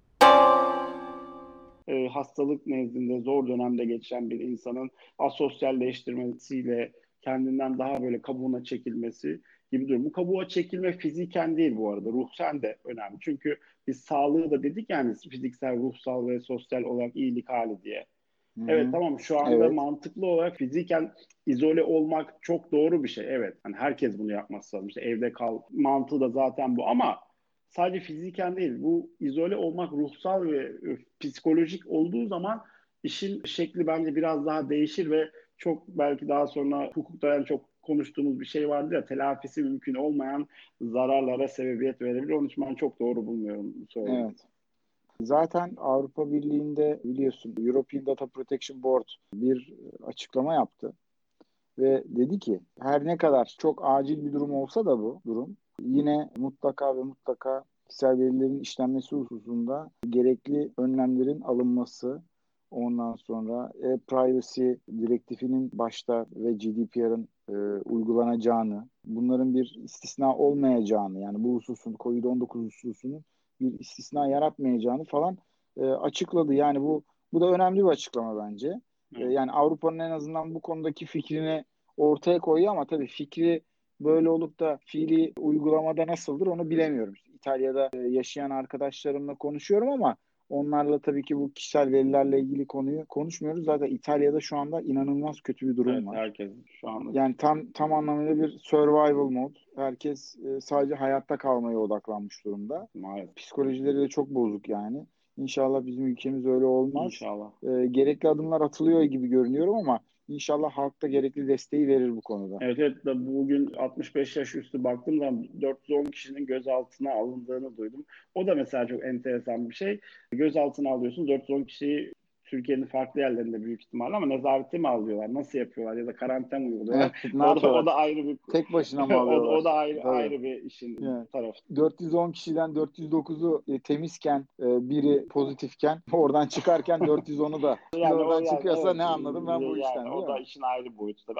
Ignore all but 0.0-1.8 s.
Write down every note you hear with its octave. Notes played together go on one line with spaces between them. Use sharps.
F3 C4 C#4 D5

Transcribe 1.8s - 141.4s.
e, hastalık nezdinde zor dönemde geçen bir insanın asosyalleştirmesiyle kendinden daha böyle kabuğuna çekilmesi gibi durum. Bu kabuğa çekilme fiziken değil bu arada. Ruhsen de önemli. Çünkü biz sağlığı da dedik yani fiziksel, ruhsal ve sosyal olarak iyilik hali diye. Hı-hı. Evet tamam şu anda evet. mantıklı olarak fiziken izole olmak çok doğru bir şey. Evet. Hani herkes bunu yapması lazım. İşte evde kal mantığı da zaten bu ama sadece fiziken değil. Bu izole olmak ruhsal ve e, psikolojik olduğu zaman işin şekli bence biraz daha değişir ve çok belki daha sonra hukukta en çok konuştuğumuz bir şey vardı ya telafisi mümkün olmayan zararlara sebebiyet verebilir. Onun için ben çok doğru bulmuyorum. Söyleyeyim. Evet. Zaten Avrupa Birliği'nde biliyorsun European Data Protection Board bir açıklama yaptı. Ve dedi ki her ne kadar çok acil bir durum olsa da bu durum yine mutlaka ve mutlaka kişisel verilerin işlenmesi hususunda gerekli önlemlerin alınması ondan sonra e-privacy direktifinin başta ve GDPR'ın e, uygulanacağını, bunların bir istisna olmayacağını yani bu hususun COVID-19 hususunun bir istisna yaratmayacağını falan e, açıkladı. Yani bu Bu da önemli bir açıklama bence. Evet. Yani Avrupa'nın en azından bu konudaki fikrini ortaya koyuyor ama tabii fikri böyle olup da fiili uygulamada nasıldır onu bilemiyorum. İtalya'da yaşayan arkadaşlarımla konuşuyorum ama Onlarla tabii ki bu kişisel verilerle ilgili konuyu konuşmuyoruz. Zaten İtalya'da şu anda inanılmaz kötü bir durum evet, var. Herkes şu anda. Yani tam tam anlamıyla bir survival mode. Herkes e, sadece hayatta kalmaya odaklanmış durumda. Maalesef. Psikolojileri de çok bozuk yani. İnşallah bizim ülkemiz öyle olmaz. İnşallah. E, gerekli adımlar atılıyor gibi görünüyorum ama İnşallah halk da gerekli desteği verir bu konuda. Evet evet bugün 65 yaş üstü baktım da 410 kişinin gözaltına alındığını duydum. O da mesela çok enteresan bir şey. Gözaltına alıyorsun 410 kişiyi Türkiye'nin farklı yerlerinde büyük ihtimalle ama nezarete mi alıyorlar? Nasıl yapıyorlar? Ya da karantina mı uyguluyorlar? Evet, o, da, o da ayrı bir... Tek başına mı alıyorlar? o, o da ayrı, evet. ayrı bir işin evet. tarafı. 410 kişiden 409'u e, temizken, e, biri pozitifken, oradan çıkarken 410'u da yani oradan yani, çıkıyorsa evet, ne anladım ben bu yani, işten O da işin ayrı boyutu tabii.